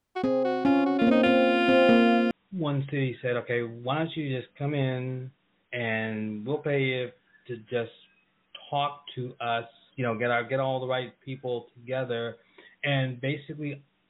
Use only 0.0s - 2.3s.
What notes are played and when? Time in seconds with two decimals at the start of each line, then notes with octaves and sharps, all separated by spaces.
0.16 F#4
0.23 C4 G#4
0.44 F#4
0.65 C#4 F4
0.86 F#4
0.98 A#3 F4
1.07 C4 D#4
1.23 C4 F4
1.68 C4
1.89 A#3